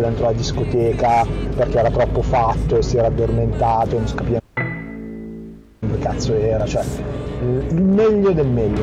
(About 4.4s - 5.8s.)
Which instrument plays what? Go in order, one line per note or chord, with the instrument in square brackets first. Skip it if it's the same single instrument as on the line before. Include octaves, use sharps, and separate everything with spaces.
[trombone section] A1 [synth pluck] B2 E3 [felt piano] B6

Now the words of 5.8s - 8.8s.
che cazzo era, cioè il meglio del meglio